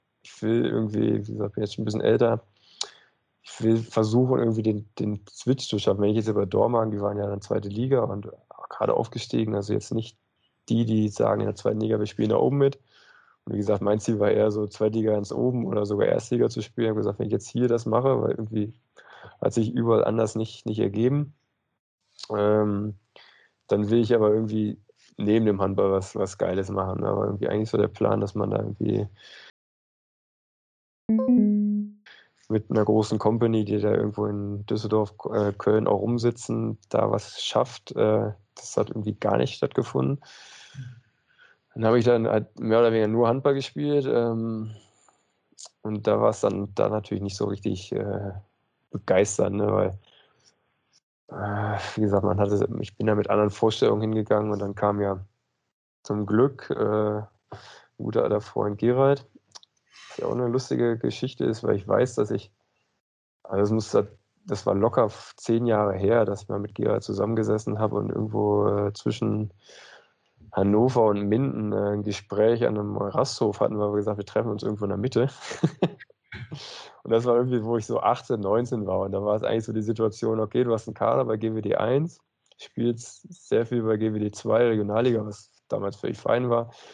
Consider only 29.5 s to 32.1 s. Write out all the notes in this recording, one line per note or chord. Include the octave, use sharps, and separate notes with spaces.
A3
C5
B3
G#3